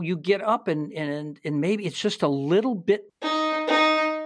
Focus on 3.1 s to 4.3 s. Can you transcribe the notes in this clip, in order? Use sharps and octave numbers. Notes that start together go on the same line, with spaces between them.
D#4
D#4